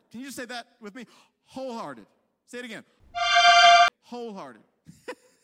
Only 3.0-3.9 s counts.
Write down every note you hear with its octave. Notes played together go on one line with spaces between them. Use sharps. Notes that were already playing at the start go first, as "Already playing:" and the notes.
F5 D6 G6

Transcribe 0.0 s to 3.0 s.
Can you just say that with me? Wholehearted. Say it again